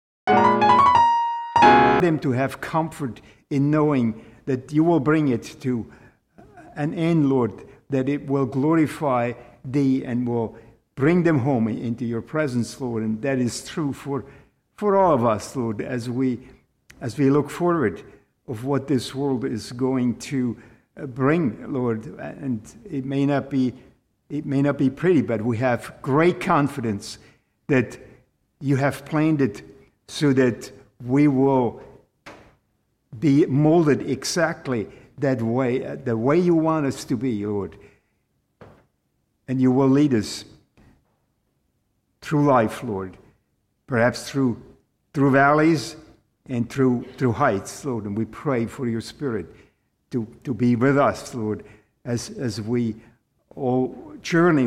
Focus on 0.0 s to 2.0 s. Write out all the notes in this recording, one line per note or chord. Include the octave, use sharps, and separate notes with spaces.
A#2 G#3 F#5
A#5
B5
G#5
B5
C#6
B5
A#5
A#5
C#2 B2 G#3 G#5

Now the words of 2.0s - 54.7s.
them to have comfort in knowing that you will bring it to an end, Lord, that it will glorify thee and will bring them home into your presence, Lord. And that is true for, for all of us, Lord, as we, as we look forward of what this world is going to uh, bring, Lord. And it may not be, it may not be pretty, but we have great confidence that you have planned it so that we will be molded exactly that way, the way you want us to be, Lord. And you will lead us through life, Lord, perhaps through, through valleys and through, through heights, Lord. And we pray for your Spirit to, to be with us, Lord, as, as we all journey,